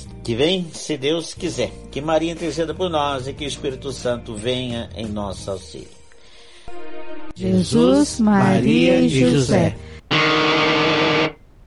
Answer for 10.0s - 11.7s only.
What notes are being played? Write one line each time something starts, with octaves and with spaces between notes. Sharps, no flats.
D3 D#3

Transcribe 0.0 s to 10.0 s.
que vem, se Deus quiser. Que Maria interceda por nós e que o Espírito Santo venha em nosso auxílio. Jesus, Maria e José,